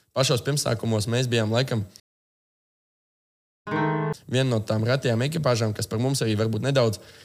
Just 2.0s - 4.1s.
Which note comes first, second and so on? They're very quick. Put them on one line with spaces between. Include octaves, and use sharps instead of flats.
G#3 D#3 A3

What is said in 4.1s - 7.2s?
viena no tām retajām ekipāžām, kas par mums arī varbūt nedaudz